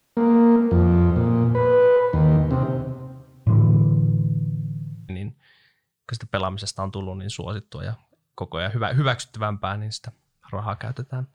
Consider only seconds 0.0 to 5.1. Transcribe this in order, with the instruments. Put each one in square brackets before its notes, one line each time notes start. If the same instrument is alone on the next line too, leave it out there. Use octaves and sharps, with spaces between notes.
[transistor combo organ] A#3
F2
A#2
B4
D#2
C3
[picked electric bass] A2 D3 E3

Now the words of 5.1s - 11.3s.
niin kun sitä pelaamisesta on tullut niin suosittua ja koko ajan hyvä, hyväksyttävämpää, niin sitä rahaa käytetään